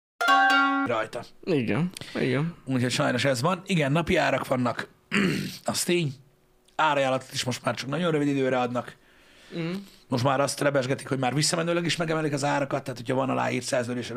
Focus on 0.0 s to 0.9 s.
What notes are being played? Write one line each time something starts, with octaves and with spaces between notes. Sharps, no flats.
F5
C#4 G5
C#4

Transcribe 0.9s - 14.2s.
rajta. Igen. Igen. Úgyhogy sajnos ez van. Igen, napi árak vannak, az tény. Árajánlatot is most már csak nagyon rövid időre adnak. Mm. Most már azt rebesgetik, hogy már visszamenőleg is megemelik az árakat, tehát hogyha van aláírt szerződésed,